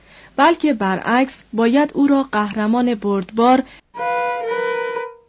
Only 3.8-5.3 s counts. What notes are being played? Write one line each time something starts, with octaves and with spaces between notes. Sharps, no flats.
B4 F5
A#4 B4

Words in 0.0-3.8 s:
بلکه برعکس باید او را قهرمان بردبار